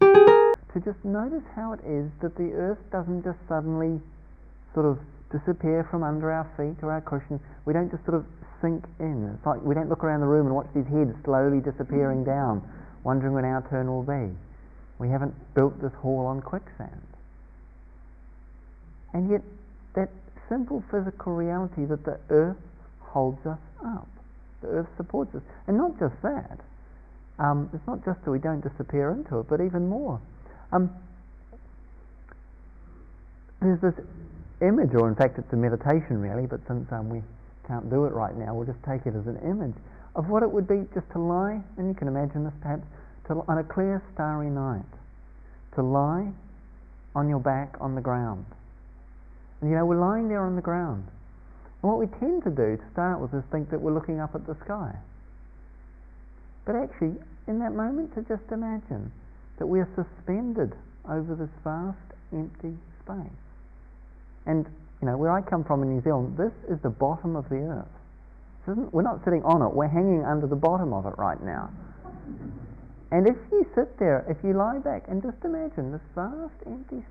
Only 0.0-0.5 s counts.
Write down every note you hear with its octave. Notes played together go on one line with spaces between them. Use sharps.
G4
G#4
A#4